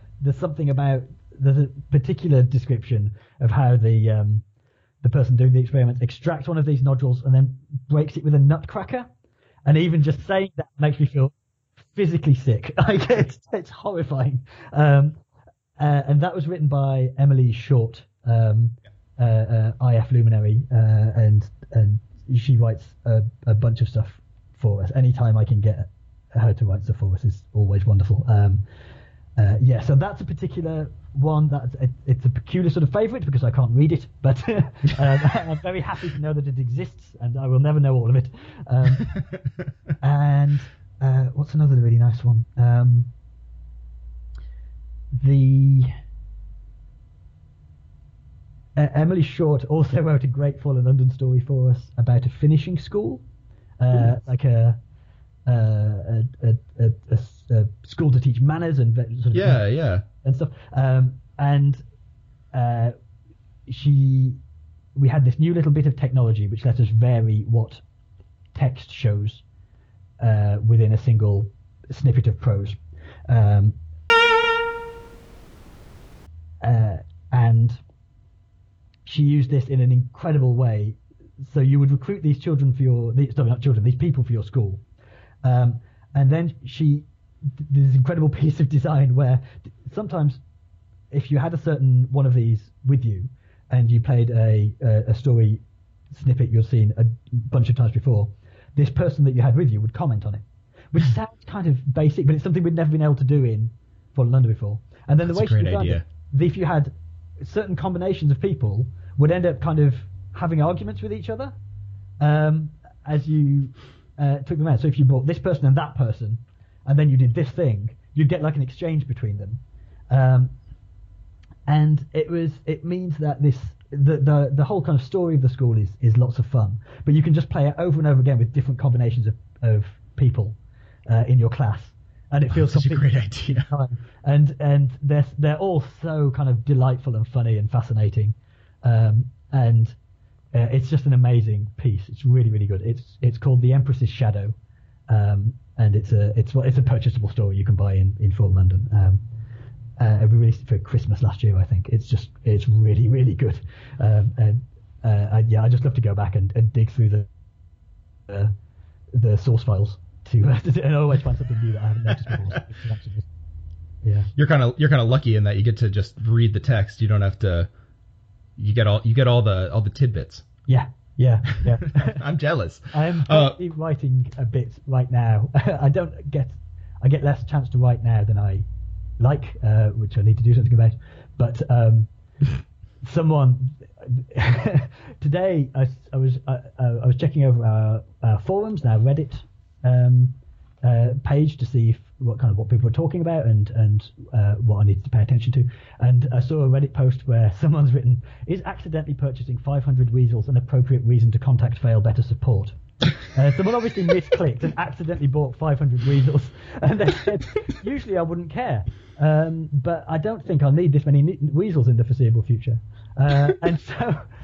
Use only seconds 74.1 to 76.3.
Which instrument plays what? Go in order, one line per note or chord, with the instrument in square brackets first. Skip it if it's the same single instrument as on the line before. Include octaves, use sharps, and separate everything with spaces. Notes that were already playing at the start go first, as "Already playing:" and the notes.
Already playing: [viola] A#4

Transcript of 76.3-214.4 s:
uh, and she used this in an incredible way. So you would recruit these children for your, these, sorry, not children, these people for your school. Um, and then she, did this incredible piece of design where sometimes if you had a certain one of these with you and you played a, a, a story snippet you've seen a bunch of times before, this person that you had with you would comment on it, which sounds kind of basic, but it's something we'd never been able to do in Fallen London before. And then That's the way she great designed idea. it, if you had certain combinations of people, would end up kind of having arguments with each other um, as you uh, took them out. So if you brought this person and that person, and then you did this thing, you'd get like an exchange between them. Um, and it was it means that this the, the the whole kind of story of the school is is lots of fun, but you can just play it over and over again with different combinations of of people uh, in your class, and it feels Such a great idea. And and they're they're all so kind of delightful and funny and fascinating, um, and uh, it's just an amazing piece. It's really really good. It's it's called The Empress's Shadow, um, and it's a it's it's a purchasable story you can buy in in Fallen London. Um, uh, we released it for Christmas last year, I think. It's just it's really really good, um, and uh, I, yeah, I just love to go back and, and dig through the uh, the source files to, uh, to and always find something new that I haven't noticed before. Yeah. You're kind of you're kind of lucky in that you get to just read the text. You don't have to. You get all you get all the all the tidbits. Yeah. Yeah. Yeah. I'm jealous. I'm Uh, writing a bit right now. I don't get, I get less chance to write now than I like, uh, which I need to do something about. But um, someone today, I, I was uh, uh, I was checking over our, our forums, our Reddit um, uh, page to see if, what kind of what people were talking about and and uh, what I needed to pay attention to. And I saw a Reddit post where someone's written, "Is accidentally purchasing 500 weasels an appropriate reason to contact Failbetter support?" Uh, someone obviously misclicked and accidentally bought 500 weasels, and they said, "Usually I wouldn't care, um, but I don't think I'll need this many ne- weasels in the foreseeable future." Uh, and so